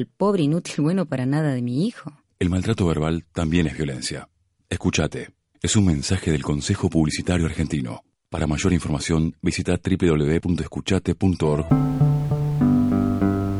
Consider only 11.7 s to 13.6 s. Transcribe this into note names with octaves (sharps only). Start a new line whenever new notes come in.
D3 C4
D3
D3
G2 B3
G2
G2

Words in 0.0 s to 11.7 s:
al pobre inútil bueno para nada de mi hijo. El maltrato verbal también es violencia. Escúchate. Es un mensaje del Consejo Publicitario Argentino. Para mayor información, visita www.escuchate.org.